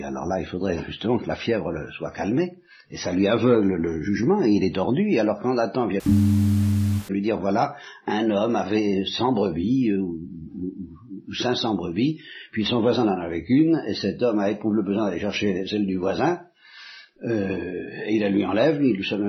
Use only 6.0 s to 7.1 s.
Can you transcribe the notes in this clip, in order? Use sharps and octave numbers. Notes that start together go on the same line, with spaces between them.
G2 G#3 D4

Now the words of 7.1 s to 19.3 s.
lui dire, voilà, un homme avait 100 brebis, ou, ou 500 brebis, puis son voisin en avait qu'une, et cet homme a éprouvé le besoin d'aller chercher celle du voisin, euh, et il la lui enlève,